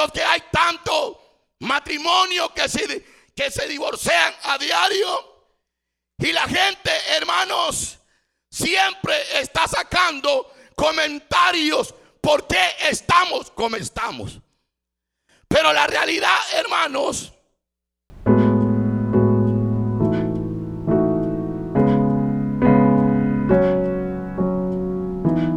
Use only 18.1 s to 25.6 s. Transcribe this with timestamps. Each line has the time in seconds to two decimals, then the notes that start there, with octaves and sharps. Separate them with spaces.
18.26 A2 G#3 B3 F#4
19.13 A2 G#3 B3 F#4
20.00 E3 A3 D#4 F#4
20.87 E3 A3 D#4 F#4
21.75 C#3 G#3 B3
22.62 C#3 G#3 B3
23.49 F#3 C#4 F#4
24.37 F#3 C#4 F#4
25.25 E3 B3 D#4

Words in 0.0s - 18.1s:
es que hay tanto matrimonio que se, que se divorcian a diario. Y la gente, hermanos, siempre está sacando comentarios por qué estamos como estamos. Pero la realidad, hermanos,